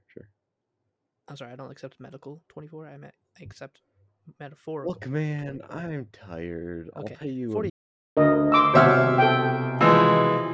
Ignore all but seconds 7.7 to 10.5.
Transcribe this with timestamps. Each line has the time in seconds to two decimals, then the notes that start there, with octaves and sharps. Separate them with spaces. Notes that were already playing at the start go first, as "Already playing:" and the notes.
8.17 D2 A#4 D#5
8.52 C6 D6 E6
8.74 C2 B2 C5 C#5 E5 F#5 F6
9.18 A4 G5
9.81 E3 F3 G#3